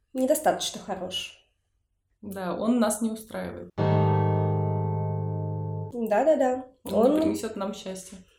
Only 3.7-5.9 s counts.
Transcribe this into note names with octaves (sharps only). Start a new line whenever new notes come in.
G#2 D#3 G3 A3 D#4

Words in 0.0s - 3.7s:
недостаточно хорош. Да, он нас не устраивает.